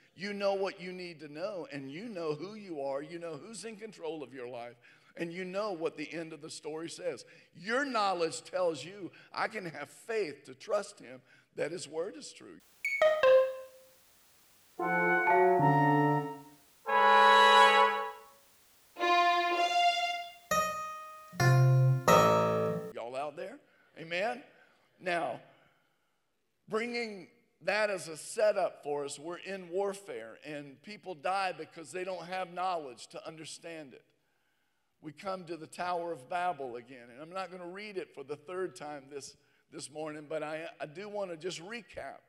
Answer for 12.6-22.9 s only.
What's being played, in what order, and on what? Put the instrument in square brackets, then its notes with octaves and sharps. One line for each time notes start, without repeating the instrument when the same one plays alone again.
[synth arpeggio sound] C#7
D#5
C5
[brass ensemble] F3 E4 A4 [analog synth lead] F4 [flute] F#5
[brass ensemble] F#3 [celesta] F5 A5
[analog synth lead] D3 [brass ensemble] C#4 A4 [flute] A#5
[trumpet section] G#3 A4 B4 C#5 G#5 B5
[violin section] F4
F5
[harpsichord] D#5
[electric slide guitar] C3 [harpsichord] F4
[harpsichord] A1 D#5 E5 [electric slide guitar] A4 A#5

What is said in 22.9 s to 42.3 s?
Y'all out there? Amen? Now, bringing that as a setup for us, we're in warfare and people die because they don't have knowledge to understand it. We come to the Tower of Babel again, and I'm not going to read it for the third time this, this morning, but I, I do want to just recap.